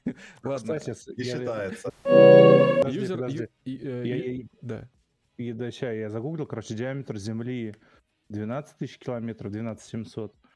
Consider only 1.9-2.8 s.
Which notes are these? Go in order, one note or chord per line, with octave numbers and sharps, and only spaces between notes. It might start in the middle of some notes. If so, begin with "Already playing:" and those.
C#3 E3 G3 B3 C#5